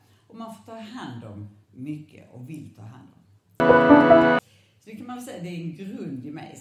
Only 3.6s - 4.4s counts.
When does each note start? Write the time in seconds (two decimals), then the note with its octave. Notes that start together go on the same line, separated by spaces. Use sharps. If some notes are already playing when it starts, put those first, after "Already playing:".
Already playing: C#3 E3 B3
3.69 B4
3.89 D4 D5
4.10 E4 E5